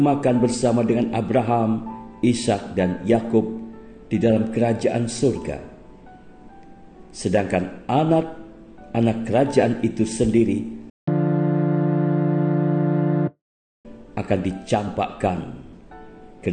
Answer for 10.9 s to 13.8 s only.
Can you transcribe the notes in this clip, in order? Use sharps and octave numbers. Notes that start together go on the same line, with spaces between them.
D3 F3